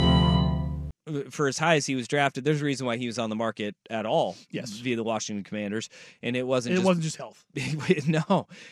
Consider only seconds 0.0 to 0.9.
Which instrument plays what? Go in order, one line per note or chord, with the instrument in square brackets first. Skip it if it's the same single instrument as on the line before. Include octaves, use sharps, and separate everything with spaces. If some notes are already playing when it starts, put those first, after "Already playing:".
Already playing: [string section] D2 C3 F3 B5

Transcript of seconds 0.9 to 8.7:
uh, for as high as he was drafted, there's a reason why he was on the market at all. Yes. Via the Washington Commanders. And it wasn't it just wasn't just health. no,